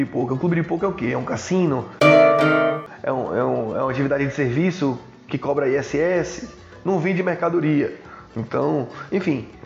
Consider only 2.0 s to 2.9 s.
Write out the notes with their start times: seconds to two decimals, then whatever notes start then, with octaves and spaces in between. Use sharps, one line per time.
2.01 C3 D#3 A3 D5
2.39 C3 D#3 A3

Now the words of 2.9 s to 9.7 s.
É, um, é, um, é uma atividade de serviço que cobra ISS? Não vende mercadoria. Então, enfim,